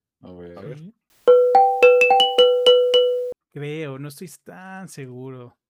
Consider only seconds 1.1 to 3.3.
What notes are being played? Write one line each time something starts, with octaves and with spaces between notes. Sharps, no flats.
B4
G5
B4 E7
E7
G5
F#7
B4 F#7
B4 F#7
B4 F#7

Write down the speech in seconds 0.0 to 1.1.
A ver. A ver. Sí.